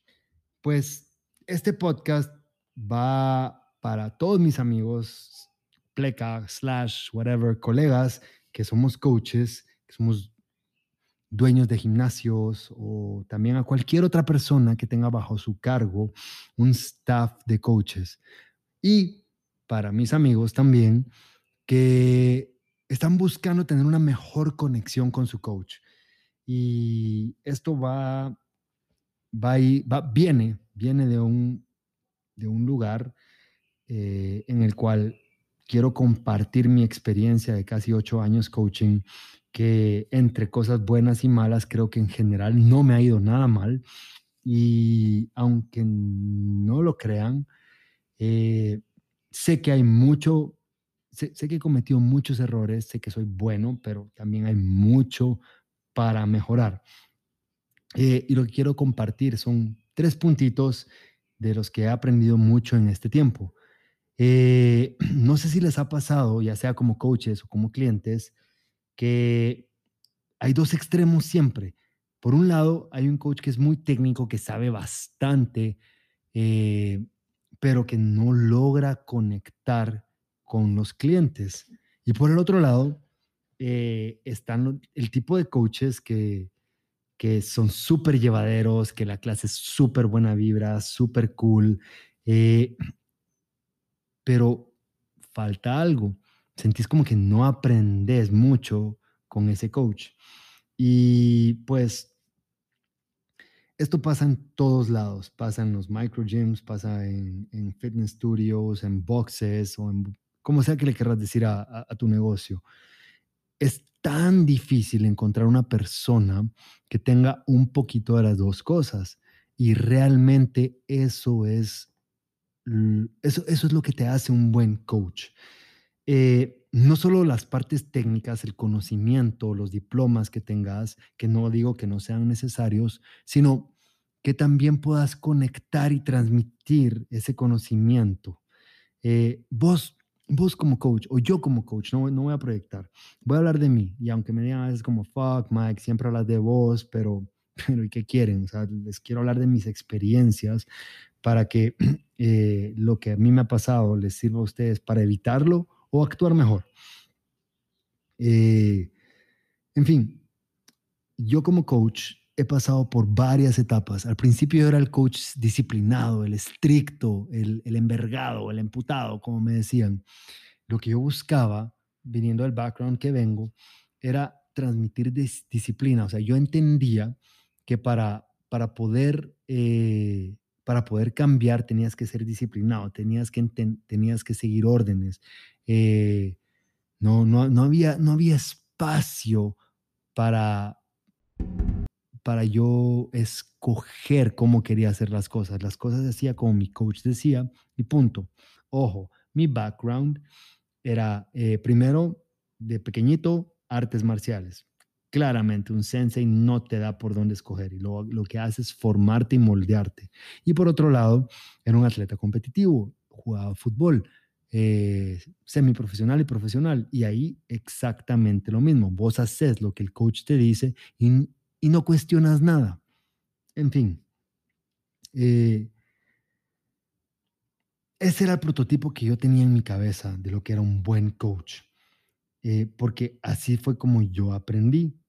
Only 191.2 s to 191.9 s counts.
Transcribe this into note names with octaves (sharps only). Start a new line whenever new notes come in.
F#3
G#3
A3